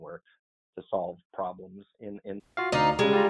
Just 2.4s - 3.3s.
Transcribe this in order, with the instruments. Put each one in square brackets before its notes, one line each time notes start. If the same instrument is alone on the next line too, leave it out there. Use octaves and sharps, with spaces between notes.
[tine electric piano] F4 F#4 F5
[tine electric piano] D2 D5 F5 [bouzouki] D#4
[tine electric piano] C#3 G3 [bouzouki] G#3
[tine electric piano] G3 F4 A#5